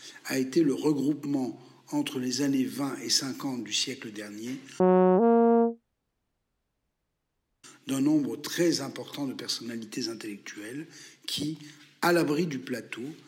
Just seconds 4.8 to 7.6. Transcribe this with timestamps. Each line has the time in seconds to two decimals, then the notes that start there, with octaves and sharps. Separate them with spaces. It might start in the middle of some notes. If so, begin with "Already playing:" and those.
Already playing: F#3
5.19 A#3